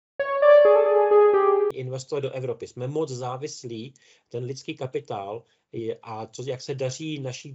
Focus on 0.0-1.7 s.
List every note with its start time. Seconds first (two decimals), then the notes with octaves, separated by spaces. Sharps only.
0.19 C#5
0.42 D5
0.65 G#4
0.76 A4
0.86 G#4
1.11 G#4
1.33 G4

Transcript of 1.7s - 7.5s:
investovat do Evropy. Jsme moc závislí, ten lidský kapitál a co, jak se daří naší